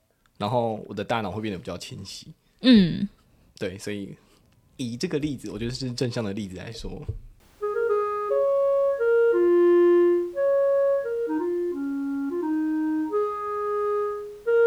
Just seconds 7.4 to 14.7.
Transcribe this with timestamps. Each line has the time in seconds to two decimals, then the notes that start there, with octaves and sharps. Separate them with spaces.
7.62 G#4
7.75 A#4
7.89 G#4
8.31 C#5
9.00 A#4
9.33 F4
10.36 C#5
11.05 A#4
11.28 D#4
11.39 F4
11.73 C#4
12.31 F4
12.42 D#4
13.10 G#4
14.47 A#4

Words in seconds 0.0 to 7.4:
然后我的大脑会变得比较清晰。嗯，对，所以以这个例子，我觉得是正向的例子来说，